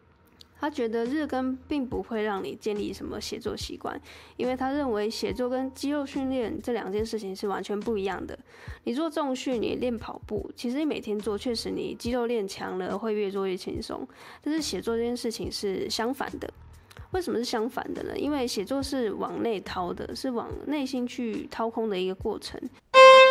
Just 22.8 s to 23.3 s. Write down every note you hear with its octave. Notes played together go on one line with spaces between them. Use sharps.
C5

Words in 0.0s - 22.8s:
他觉得日更并不会让你建立什么写作习惯，因为他认为写作跟肌肉训练这两件事情是完全不一样的。你做重训，你练跑步，其实你每天做，确实你肌肉练强了，会越做越轻松。但是写作这件事情是相反的。为什么是相反的呢？因为写作是往内掏的，是往内心去掏空的一个过程。